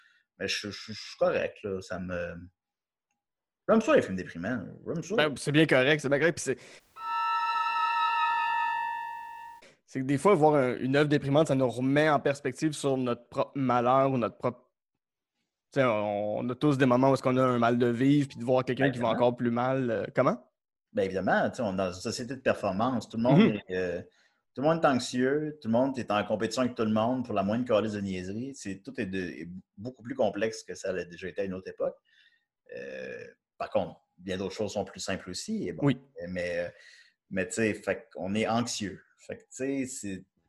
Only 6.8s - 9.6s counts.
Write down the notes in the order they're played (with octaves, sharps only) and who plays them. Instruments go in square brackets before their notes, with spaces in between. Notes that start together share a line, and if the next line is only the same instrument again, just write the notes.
[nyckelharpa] A5 A#5 [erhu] E6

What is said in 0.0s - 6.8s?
Mais je, suis correct, là. Ça me. J'aime ça, les films déprimants. Ben, c'est bien correct, c'est bien correct. Puis